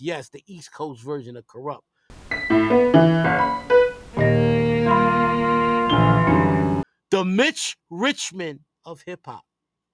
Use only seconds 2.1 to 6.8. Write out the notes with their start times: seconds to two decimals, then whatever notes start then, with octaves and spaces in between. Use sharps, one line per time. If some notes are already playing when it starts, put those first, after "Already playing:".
2.31 B6
2.50 A2
2.70 B3
2.94 E3
3.24 F#1
3.39 B5
3.70 B4
4.17 D#2 A#2 A#3 D#5 A#6
4.86 G3 F4 B5
5.41 F4
5.90 A#1 D3 E3 G7
6.27 F#2 D3 G3 C#4 D#4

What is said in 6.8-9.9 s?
The Mitch Richmond of hip hop.